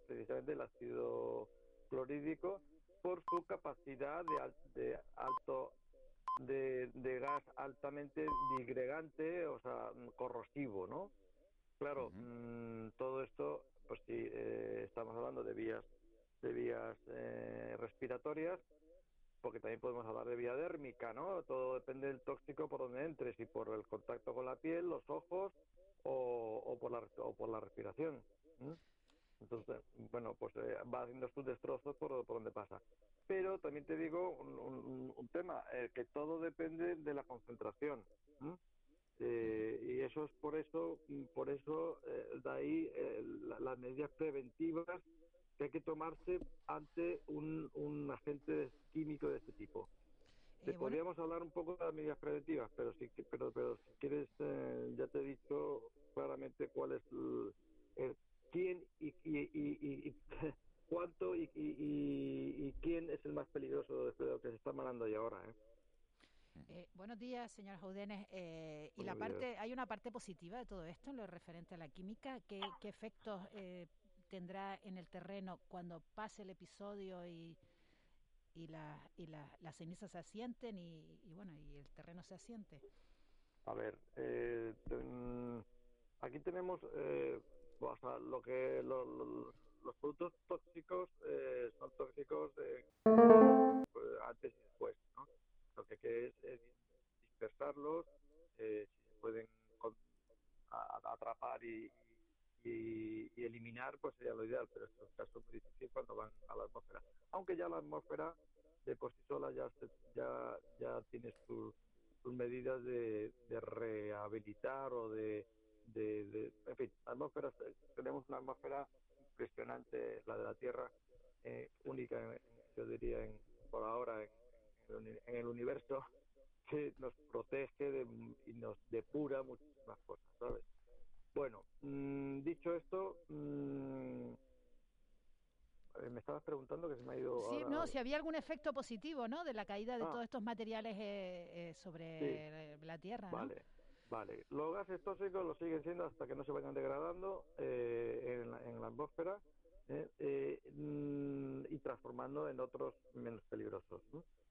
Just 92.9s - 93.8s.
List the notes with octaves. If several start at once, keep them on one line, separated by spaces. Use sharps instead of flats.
A3
A#3
A3
C4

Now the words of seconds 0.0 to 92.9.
precisamente el ácido clorhídrico por su capacidad de, de alto de, de gas altamente disgregante, o sea, corrosivo, ¿no? Claro, mm, todo esto, pues sí, eh, estamos hablando de vías, de vías eh, respiratorias, porque también podemos hablar de vía dérmica, ¿no? Todo depende del tóxico por donde entres, si por el contacto con la piel, los ojos o, o por la o por la respiración. Entonces, bueno, pues eh, va haciendo sus destrozos por, por donde pasa. Pero también te digo un, un- un tema, eh, que todo depende de la concentración. Eh, y eso es por eso, por eso eh, de ahí eh, la- las medidas preventivas que hay que tomarse ante un, un agente químico de este tipo. Te bueno. podríamos hablar un poco de las medidas preventivas, pero si, pero, pero si quieres, eh, ya te he dicho claramente cuál es el, el- quién y, y, y- y- cuánto y, y- y- y quién es el más peligroso de lo que se está hablando ahí ahora. ¿eh? Eh, buenos días, señor Jaudenes. Eh, y la parte, días. hay una parte positiva de todo esto, en lo referente a la química. ¿Qué, qué efectos eh, tendrá en el terreno cuando pase el episodio y, y, la, y la- las cenizas se asienten y, y bueno y el terreno se asiente? A ver, eh, ten- aquí tenemos eh, o sea, lo que lo- lo- los productos tóxicos eh, son tóxicos